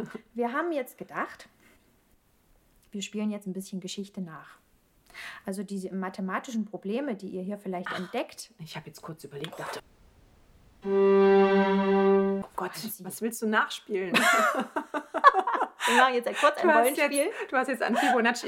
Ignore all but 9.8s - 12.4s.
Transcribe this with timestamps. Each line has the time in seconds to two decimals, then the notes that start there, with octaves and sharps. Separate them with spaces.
10.88 G3 G4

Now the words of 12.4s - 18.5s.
oh Gott, was willst du nachspielen? wir machen jetzt kurz ein Rollenspiel. jetzt, du hast jetzt an Fibonacci.